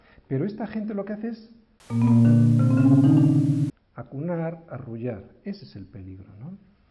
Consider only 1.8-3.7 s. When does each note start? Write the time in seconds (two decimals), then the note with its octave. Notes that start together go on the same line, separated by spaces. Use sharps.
1.90 A#2 A#3
2.02 B3
2.07 A#2 A#3
2.25 D3 D4
2.59 C3 C4
2.71 C4
2.77 C#3 C#4
3.04 D#3 D#4
3.17 D3 D4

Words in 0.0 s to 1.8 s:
Pero esta gente lo que hace es